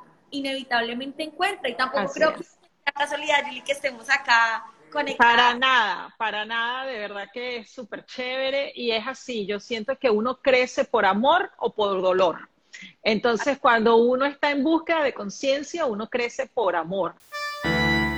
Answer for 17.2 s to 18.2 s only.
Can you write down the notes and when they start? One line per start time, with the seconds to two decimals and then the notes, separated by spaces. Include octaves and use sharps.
17.33 D5
17.64 D2 E3 B5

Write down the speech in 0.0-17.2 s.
inevitablemente encuentra. Y tampoco creo que sea casualidad, Julie, que estemos acá para nada, para nada, de verdad que es súper chévere y es así, yo siento que uno crece por amor o por dolor. Entonces, cuando uno está en búsqueda de conciencia, uno crece por amor.